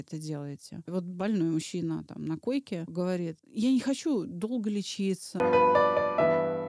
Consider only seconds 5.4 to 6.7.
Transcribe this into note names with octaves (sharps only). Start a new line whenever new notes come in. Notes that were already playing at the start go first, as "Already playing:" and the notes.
Already playing: G2 F3 B3 B4
B4
D5
D5
G2 E3 B3 E5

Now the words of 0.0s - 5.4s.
это делаете? И вот больной мужчина там на койке говорит, я не хочу долго лечиться,